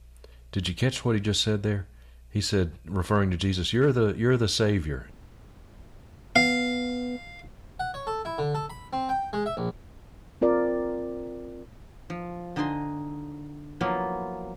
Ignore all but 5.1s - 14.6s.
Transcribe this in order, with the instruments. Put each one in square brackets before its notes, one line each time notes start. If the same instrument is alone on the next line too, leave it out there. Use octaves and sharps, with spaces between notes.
[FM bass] B3 [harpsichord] F5
[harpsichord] F#5
C#5
A4
E4
D3
A4
B5
C4
G5
G#3
E5
A#1
[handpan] C4 F4 A#4 D5
[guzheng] F3
D3 D#4 D#5 G#5 C6
F3 F#3 A#3 B3 E4 F4